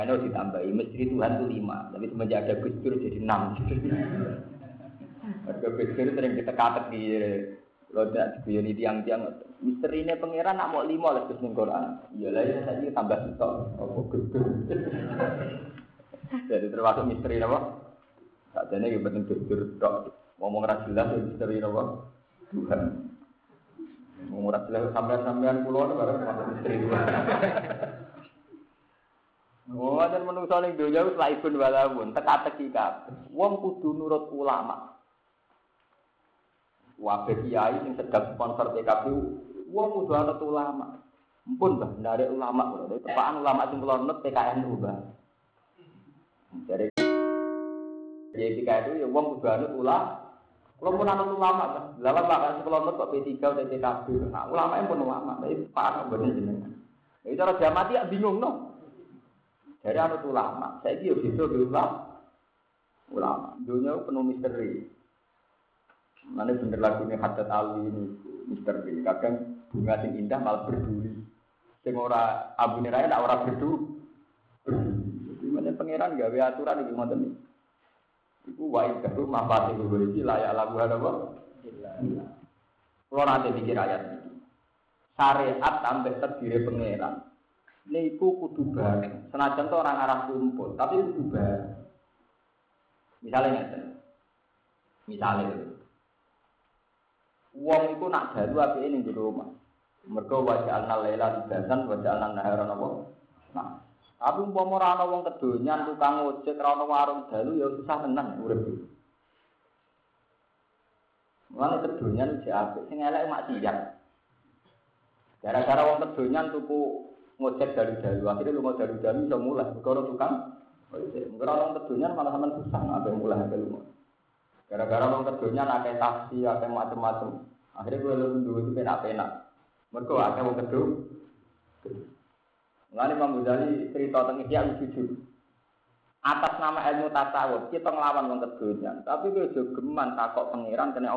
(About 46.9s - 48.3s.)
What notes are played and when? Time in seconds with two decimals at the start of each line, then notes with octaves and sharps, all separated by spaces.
46.97 D#4 F#4